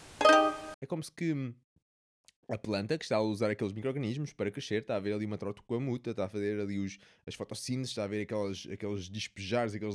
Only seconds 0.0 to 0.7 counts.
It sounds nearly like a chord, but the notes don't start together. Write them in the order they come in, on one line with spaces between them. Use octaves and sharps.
G#4 D#5 D#4 G4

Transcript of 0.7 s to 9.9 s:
É como se que hum, a planta que está a usar aqueles micro-organismos para crescer, está a ver ali uma muta, está a fazer ali os, as fotossíntese, está a ver aqueles, aqueles despejares, aqueles